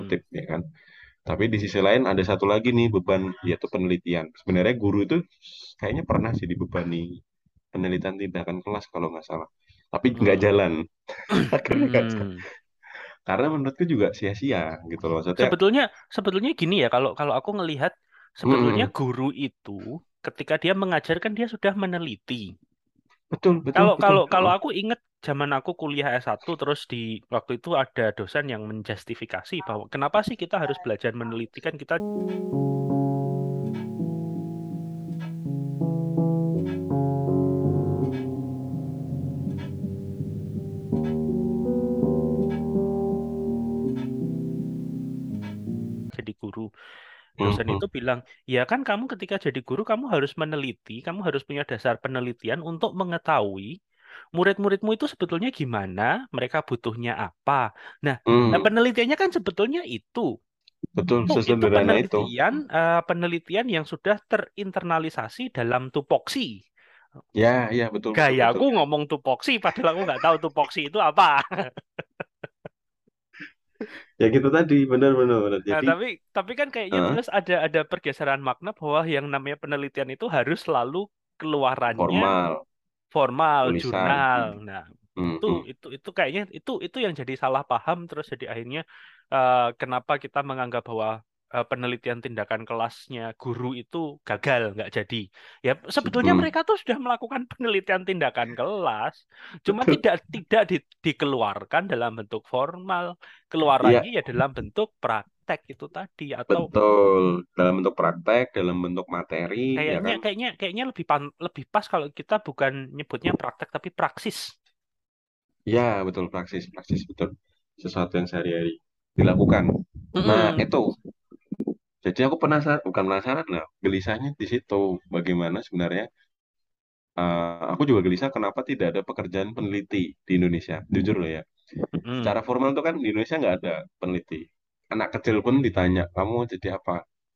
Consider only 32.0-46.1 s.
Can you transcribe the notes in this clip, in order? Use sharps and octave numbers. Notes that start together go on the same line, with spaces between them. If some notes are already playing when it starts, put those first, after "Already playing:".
Already playing: G#3
F#3
C#3
C#3
F#3
A2
E3
E3
E3
E3
C#3
E3
E3
F#2
C#3
F#2
G1
C3
C3
D#3
F#1
G2
G2
G#1
G3
D#2
F#3
B3
D#2
G3
G3
G3
A#2
C3
E3
G3
C3
G#2
A#1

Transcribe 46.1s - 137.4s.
jadi guru. Dosen itu bilang, "Ya kan kamu ketika jadi guru kamu harus meneliti, kamu harus punya dasar penelitian untuk mengetahui murid-muridmu itu sebetulnya gimana, mereka butuhnya apa." Nah, nah Mm. penelitiannya kan sebetulnya itu Betul, itu itu sesederhana itu. penelitian eh, penelitian yang sudah terinternalisasi dalam tupoksi. Ya, ya, betul, betul, betul. Gayaku ngomong tupoksi, padahal aku nggak tahu tupoksi itu apa. Ya gitu tadi, benar, benar, benar. Nah, Jadi, tapi tapi kan kayaknya eh, jelas ada ada pergeseran makna bahwa yang namanya penelitian itu harus selalu keluarannya formal, formal, tulisan. jurnal. Nah, itu Mm-mm. itu itu kayaknya itu itu yang jadi salah paham terus jadi akhirnya eh, kenapa kita menganggap bahwa eh, penelitian tindakan kelasnya guru itu gagal, nggak jadi. Ya sebetulnya Mm. mereka tuh sudah melakukan penelitian tindakan kelas, cuma tidak tidak di- dikeluarkan dalam bentuk formal, keluarannya Iya, ya dalam bentuk praktek itu tadi atau betul. Dalam bentuk praktek, dalam bentuk materi, ya kayaknya kan? kayaknya kayaknya lebih pan, lebih pas kalau kita bukan nyebutnya praktek tapi praksis. Ya, betul, praksis, praksis, betul. Sesuatu yang sehari-hari dilakukan. Nah, Mm-mm. itu. Jadi aku penasaran, bukan penasaran lah, gelisahnya di situ. Bagaimana sebenarnya, eh, aku juga gelisah kenapa tidak ada pekerjaan peneliti di Indonesia. Jujur loh ya. Mm-mm. Secara formal tuh kan di Indonesia nggak ada peneliti. Anak kecil pun ditanya, kamu jadi apa?